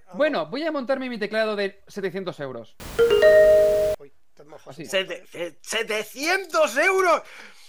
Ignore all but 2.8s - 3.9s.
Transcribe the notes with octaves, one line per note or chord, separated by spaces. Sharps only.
A#4
G#4
D#5